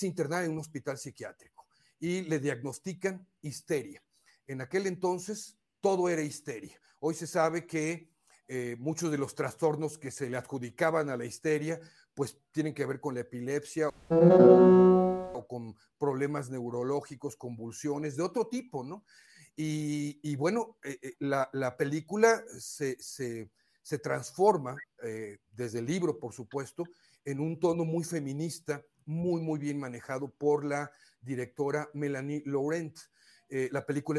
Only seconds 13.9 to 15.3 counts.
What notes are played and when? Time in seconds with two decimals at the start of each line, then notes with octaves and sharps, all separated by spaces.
14.11 E3
14.20 F3
14.30 F#3
14.39 B2
14.48 F#3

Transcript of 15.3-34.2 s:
o con problemas neurológicos, convulsiones de otro tipo, ¿no? Y, bueno, eh, eh, la, película se, transforma, eh, desde el libro, por supuesto, en un tono muy feminista, muy, muy bien manejado por la directora Melanie Laurent. la película